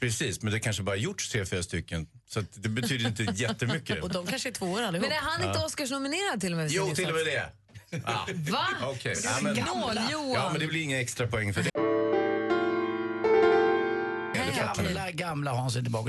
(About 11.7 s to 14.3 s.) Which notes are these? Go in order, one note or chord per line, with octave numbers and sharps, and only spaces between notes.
A2 A3 D4
G4
F4
A4
G4
F4
G4